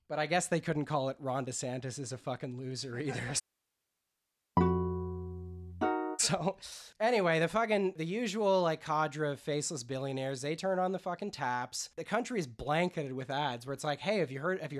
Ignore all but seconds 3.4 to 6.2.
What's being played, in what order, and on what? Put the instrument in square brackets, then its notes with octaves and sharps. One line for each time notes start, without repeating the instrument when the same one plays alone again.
[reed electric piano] F2 [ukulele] F#4 B5
[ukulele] D#4 F#4 A#4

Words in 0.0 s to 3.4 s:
But I guess they couldn't call it Ron DeSantis is a fucking loser either.